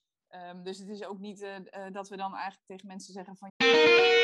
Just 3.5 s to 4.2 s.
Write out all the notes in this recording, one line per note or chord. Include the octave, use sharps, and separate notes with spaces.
C4 A#4
D#4
F4
F#4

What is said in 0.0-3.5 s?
Um, dus het is ook niet uh, dat we dan eigenlijk tegen mensen zeggen van